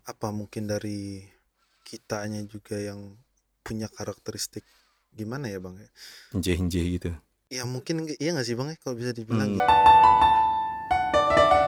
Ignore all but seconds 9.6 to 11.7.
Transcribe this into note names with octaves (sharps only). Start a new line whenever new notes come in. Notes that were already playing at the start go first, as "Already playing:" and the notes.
Already playing: B4 D5 F#5
A5
A5
B5
A5
F#5
D5
E5
D5
F#5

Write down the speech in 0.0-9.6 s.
Apa mungkin dari kitanya juga yang punya karakteristik gimana ya bang? ya? Enjeh-enjeh gitu Ya mungkin iya nggak sih bang ya kalau bisa dibilang Hmm.